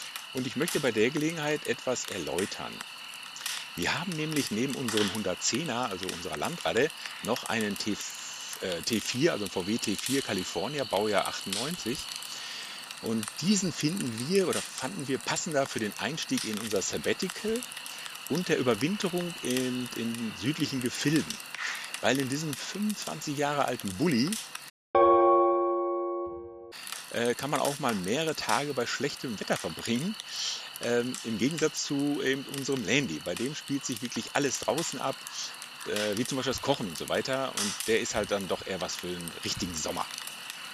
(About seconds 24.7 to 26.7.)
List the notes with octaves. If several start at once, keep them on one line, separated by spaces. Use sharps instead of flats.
F4 A#4 C#5 G5 C#6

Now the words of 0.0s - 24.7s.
und ich möchte bei der Gelegenheit etwas erläutern. Wir haben nämlich neben unserem 110er, also unserer Landrade, noch einen T, äh, T4, also VW T4 California, Baujahr 98. Und diesen finden wir oder fanden wir passender für den Einstieg in unser Sabbatical und der Überwinterung in, in südlichen Gefilden. Weil in diesem 25 Jahre alten Bulli